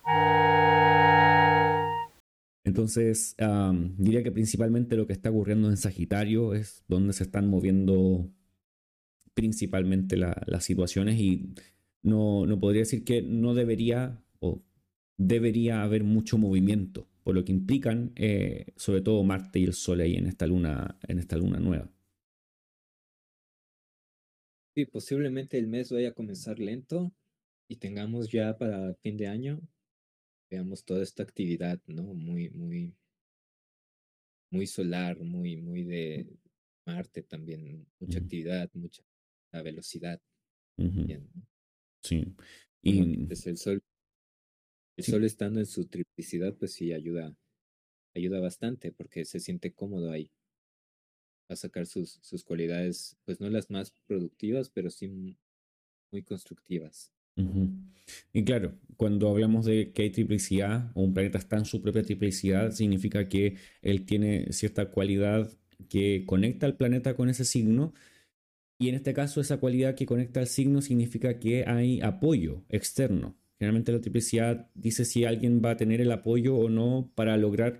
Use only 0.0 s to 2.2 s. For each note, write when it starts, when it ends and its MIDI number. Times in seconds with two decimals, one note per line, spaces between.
0.07 2.03 43
0.07 2.03 51
0.07 2.03 70
0.07 2.03 78
0.07 2.03 80
0.07 2.03 82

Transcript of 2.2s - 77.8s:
Entonces, diría que principalmente lo que está ocurriendo en Sagitario es donde se están moviendo principalmente las situaciones y no, no, podría decir que no debería o debería haber mucho movimiento, por lo que implican eh, sobre todo Marte y el Sol ahí en esta luna, en esta luna nueva. Sí, posiblemente el mes vaya a comenzar lento y tengamos ya para fin de año veamos toda esta actividad, ¿no? Muy, muy, muy solar, muy, muy de Marte también, mucha actividad, mucha velocidad. Sí. Y el sol, el sol estando en su triplicidad, pues sí ayuda, ayuda bastante porque se siente cómodo ahí. a sacar sus, sus cualidades, pues no las más productivas, pero sí muy constructivas. Y claro, cuando hablamos de que hay triplicidad o un planeta está en su propia triplicidad, significa que él tiene cierta cualidad que conecta al planeta con ese signo. Y en este caso, esa cualidad que conecta al signo significa que hay apoyo externo. Generalmente la triplicidad dice si alguien va a tener el apoyo o no para lograr